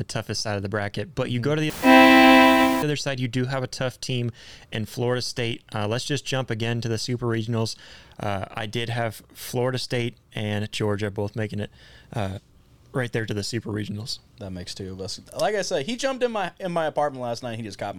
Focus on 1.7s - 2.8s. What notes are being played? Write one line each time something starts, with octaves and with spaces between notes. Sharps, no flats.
C4 E4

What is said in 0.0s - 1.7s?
toughest side of the bracket. But you go to the